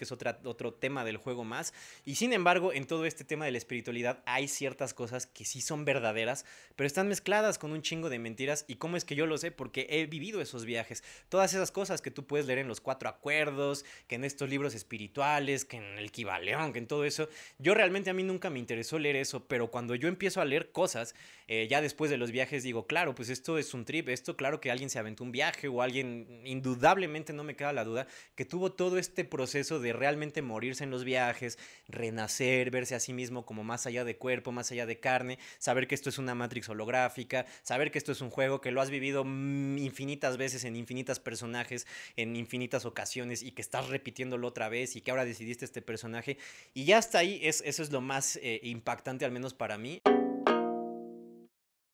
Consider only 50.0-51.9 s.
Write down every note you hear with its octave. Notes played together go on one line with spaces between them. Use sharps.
C#3 G3 B3
F3 A#3 D#4